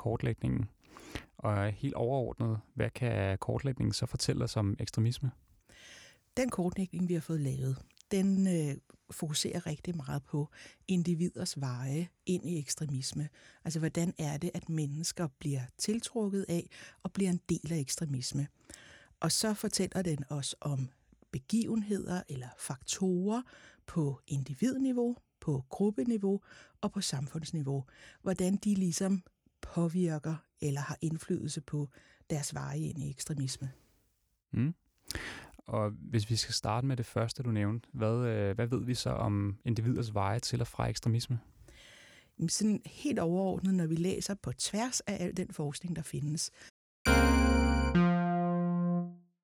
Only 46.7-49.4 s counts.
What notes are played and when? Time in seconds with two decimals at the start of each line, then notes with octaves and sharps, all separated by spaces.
47.05 C#2 A#3 C4 F#6 D7
47.95 F3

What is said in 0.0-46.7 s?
kortlægningen. Og helt overordnet, hvad kan kortlægningen så fortælle os om ekstremisme? Den kortlægning, vi har fået lavet, den øh, fokuserer rigtig meget på individers veje ind i ekstremisme. Altså, hvordan er det, at mennesker bliver tiltrukket af og bliver en del af ekstremisme. Og så fortæller den os om begivenheder eller faktorer på individniveau, på gruppeniveau og på samfundsniveau. Hvordan de ligesom påvirker eller har indflydelse på deres veje ind i ekstremisme. Mm. Og hvis vi skal starte med det første, du nævnte, hvad, øh, hvad ved vi så om individers veje til og fra ekstremisme? Sådan helt overordnet, når vi læser på tværs af al den forskning, der findes,